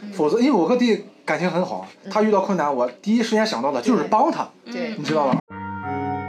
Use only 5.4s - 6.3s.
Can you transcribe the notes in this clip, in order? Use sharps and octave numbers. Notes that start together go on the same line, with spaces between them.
G2 A#4
G2 C#3 F#5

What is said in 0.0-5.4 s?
否则，因为我和弟弟感情很好，他遇到困难，我第一时间想到的就是帮他，对你知道吗？